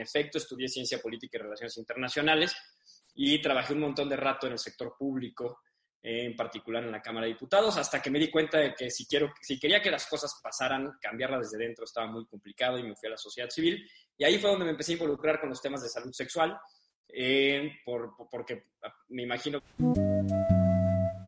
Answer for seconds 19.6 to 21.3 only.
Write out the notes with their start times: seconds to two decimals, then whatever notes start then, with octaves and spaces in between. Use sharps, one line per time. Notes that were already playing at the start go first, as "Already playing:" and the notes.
19.80 D#3 B3
19.96 G2 D#5
20.30 E5
20.49 G2 F#3 C4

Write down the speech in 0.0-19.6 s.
efecto, estudié Ciencia Política y Relaciones Internacionales y trabajé un montón de rato en el sector público, en particular en la Cámara de Diputados, hasta que me di cuenta de que si, quiero, si quería que las cosas pasaran, cambiarlas desde dentro estaba muy complicado y me fui a la sociedad civil. Y ahí fue donde me empecé a involucrar con los temas de salud sexual eh, por, porque me imagino